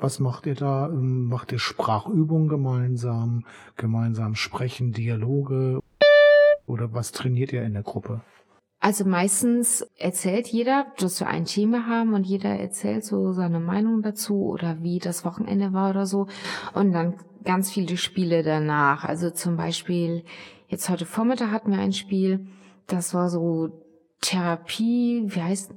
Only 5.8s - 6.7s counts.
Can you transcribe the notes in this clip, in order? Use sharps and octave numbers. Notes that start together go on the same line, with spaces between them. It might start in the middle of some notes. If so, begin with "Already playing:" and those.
D5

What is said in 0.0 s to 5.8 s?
was macht ihr da? Ähm, Macht ihr Sprachübungen gemeinsam, gemeinsam sprechen, Dialoge